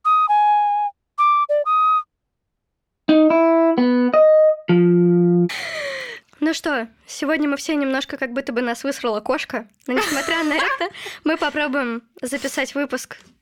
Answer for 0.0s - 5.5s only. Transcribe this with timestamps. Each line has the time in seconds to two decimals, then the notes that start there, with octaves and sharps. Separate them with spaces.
0.05 D#6
0.29 G#5
1.18 D6
1.49 D5
1.65 D#6
3.09 D#4
3.30 E4
3.78 B3
4.14 D#5
4.69 F3